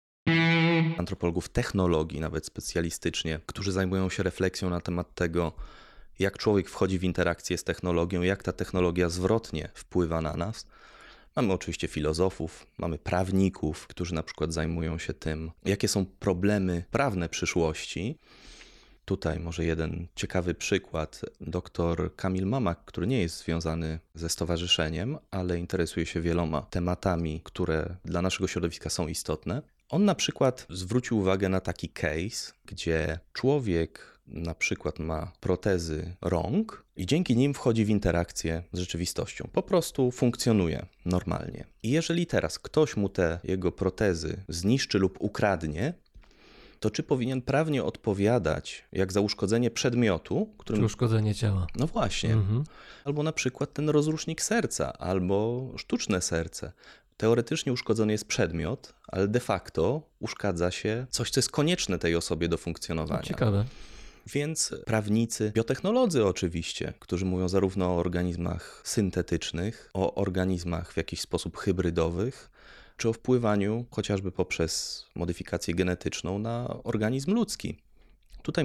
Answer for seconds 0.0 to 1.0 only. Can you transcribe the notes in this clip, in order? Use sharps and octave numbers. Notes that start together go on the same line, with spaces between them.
E3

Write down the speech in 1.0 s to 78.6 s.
antropologów technologii, nawet specjalistycznie, którzy zajmują się refleksją na temat tego, jak człowiek wchodzi w interakcję z technologią, jak ta technologia zwrotnie wpływa na nas. Mamy oczywiście filozofów, mamy prawników, którzy na przykład zajmują się tym, jakie są problemy prawne przyszłości. Tutaj może jeden ciekawy przykład. Doktor Kamil Mamak, który nie jest związany ze stowarzyszeniem, ale interesuje się wieloma tematami, które dla naszego środowiska są istotne. On na przykład zwrócił uwagę na taki case, gdzie człowiek na przykład ma protezy rąk i dzięki nim wchodzi w interakcję z rzeczywistością. Po prostu funkcjonuje normalnie. I jeżeli teraz ktoś mu te jego protezy zniszczy lub ukradnie, to czy powinien prawnie odpowiadać jak za uszkodzenie przedmiotu, którym... Czy uszkodzenie ciała. No właśnie. Mhm. Albo na przykład ten rozrusznik serca, albo sztuczne serce. Teoretycznie uszkodzony jest przedmiot, ale de facto uszkadza się coś, co jest konieczne tej osobie do funkcjonowania. Ciekawe. Więc prawnicy, biotechnolodzy oczywiście, którzy mówią zarówno o organizmach syntetycznych, o organizmach w jakiś sposób hybrydowych, czy o wpływaniu chociażby poprzez modyfikację genetyczną na organizm ludzki. Tutaj